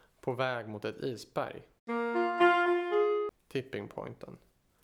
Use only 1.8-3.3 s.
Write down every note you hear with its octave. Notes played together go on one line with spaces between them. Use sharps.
A#3
F4
F4
F4
G#4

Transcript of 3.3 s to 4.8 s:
tipping pointen.